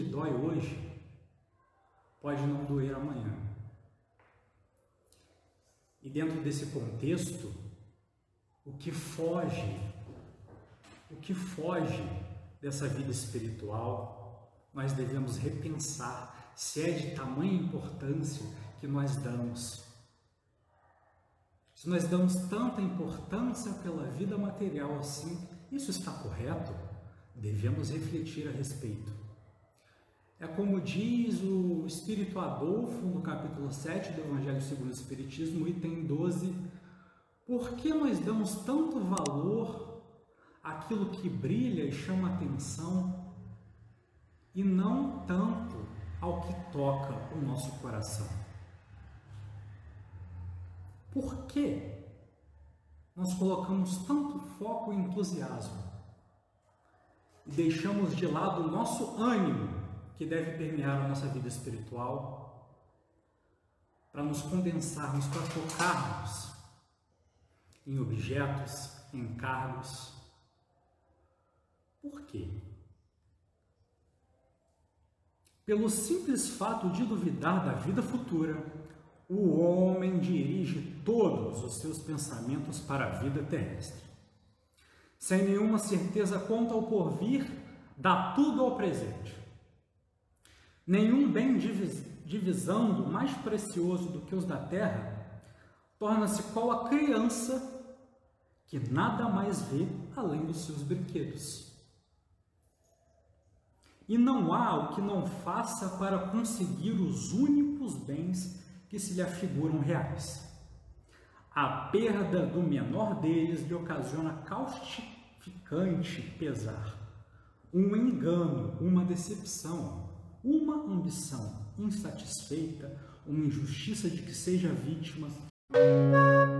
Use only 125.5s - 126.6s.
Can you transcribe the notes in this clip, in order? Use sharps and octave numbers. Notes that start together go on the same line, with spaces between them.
C#3 B4 D5
C#5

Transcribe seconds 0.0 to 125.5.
dói hoje pode não doer amanhã. E dentro desse contexto, o que foge, o que foge dessa vida espiritual, nós devemos repensar se é de tamanha importância que nós damos. Se nós damos tanta importância pela vida material assim, isso está correto? Devemos refletir a respeito. É como diz o Espírito Adolfo no capítulo 7 do Evangelho segundo o Espiritismo, item 12, por que nós damos tanto valor àquilo que brilha e chama atenção e não tanto ao que toca o nosso coração. Por que nós colocamos tanto foco e entusiasmo e deixamos de lado o nosso ânimo que deve permear a nossa vida espiritual para nos condensarmos, para focarmos em objetos, em cargos? Por quê? Pelo simples fato de duvidar da vida futura, o homem dirige todos os seus pensamentos para a vida terrestre. Sem nenhuma certeza quanto ao porvir, dá tudo ao presente. Nenhum bem divisando mais precioso do que os da terra, torna-se qual a criança que nada mais vê além dos seus brinquedos. E não há o que não faça para conseguir os únicos bens que se lhe afiguram reais. A perda do menor deles lhe ocasiona caustificante pesar, um engano, uma decepção, uma ambição insatisfeita, uma injustiça de que seja vítima,